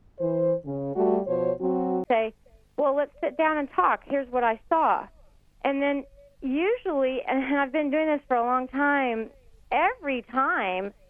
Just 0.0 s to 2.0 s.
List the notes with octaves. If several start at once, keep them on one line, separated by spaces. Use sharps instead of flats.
E3 C5
C#3
G3 A3 F#4
B2 F3 C5 C#5
F#3 C4 F#4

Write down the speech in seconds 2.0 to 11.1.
say, "Well, let's sit down and talk. Here's what I saw." And then usually, and I've been doing this for a long time, every time